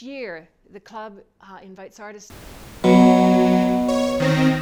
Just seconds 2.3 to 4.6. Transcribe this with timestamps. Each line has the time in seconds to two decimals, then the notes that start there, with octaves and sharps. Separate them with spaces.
2.84 B2 F#3
3.88 C#5
4.20 D#3 C4 A#6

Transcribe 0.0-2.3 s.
year, the club uh, invites artists